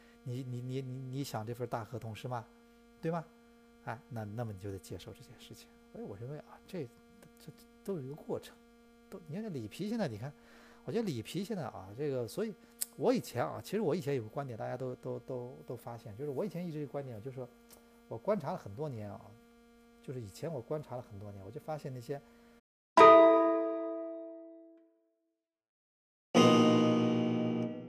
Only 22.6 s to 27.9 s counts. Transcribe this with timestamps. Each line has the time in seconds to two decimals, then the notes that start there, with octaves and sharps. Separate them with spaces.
22.97 E4 A4 A#5 B5
26.35 A#1 B2 D#3 D#4 D#5 C6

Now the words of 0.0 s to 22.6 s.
你你你你你想这份大合同是吗？对吗？哎，那那么你就得接受这件事情。所以我认为啊，这这都是一个过程。都你看这里皮现在，你看，我觉得里皮现在啊，这个，所以我以前啊，其实我以前有个观点，大家都都都都发现，就是我以前一直有观点，就是说我观察了很多年啊，就是以前我观察了很多年，我就发现那些